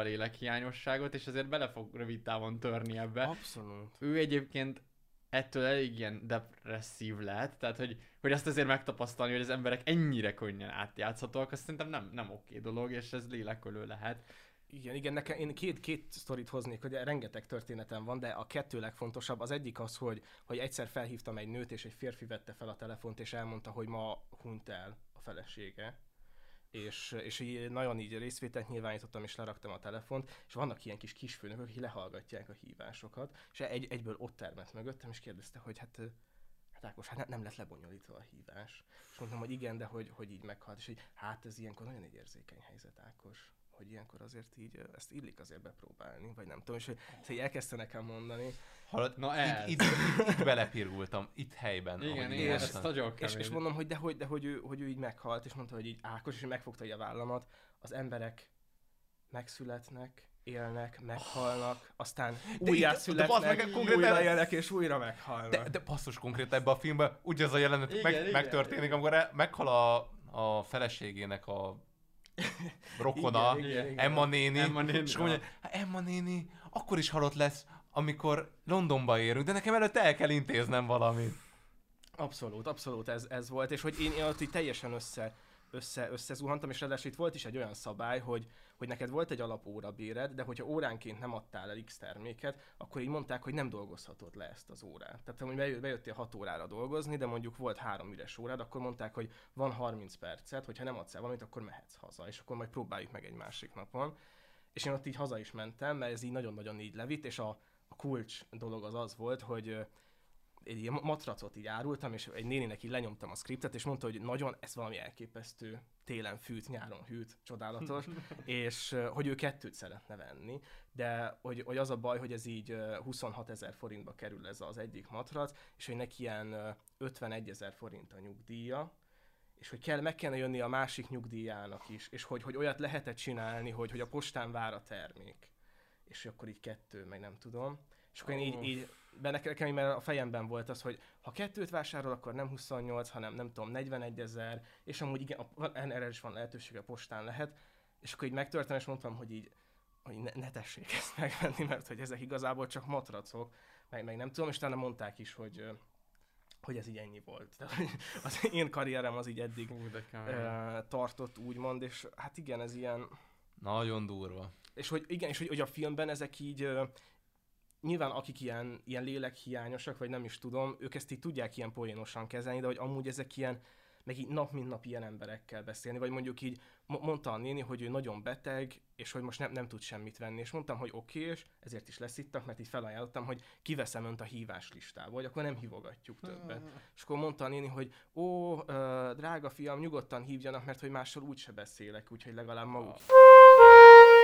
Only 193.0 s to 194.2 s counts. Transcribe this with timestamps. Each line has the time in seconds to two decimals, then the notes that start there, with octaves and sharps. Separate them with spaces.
193.12 C5
193.60 A#4